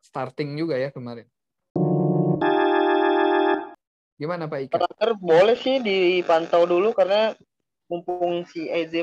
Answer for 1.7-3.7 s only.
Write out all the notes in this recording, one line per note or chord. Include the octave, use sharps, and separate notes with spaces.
D3 D#3 F3 F#3
D#4 F4 G4 G#5 A5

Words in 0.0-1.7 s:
starting juga ya kemarin.